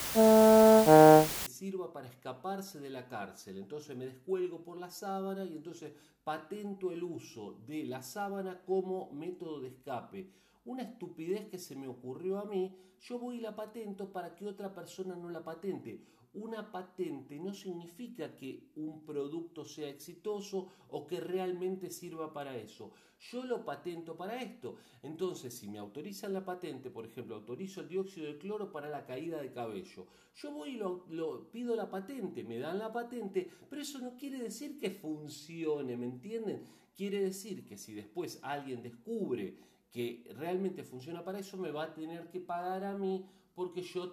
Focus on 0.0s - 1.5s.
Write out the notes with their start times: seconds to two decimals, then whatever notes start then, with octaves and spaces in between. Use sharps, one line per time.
0.17 A3
0.87 D#3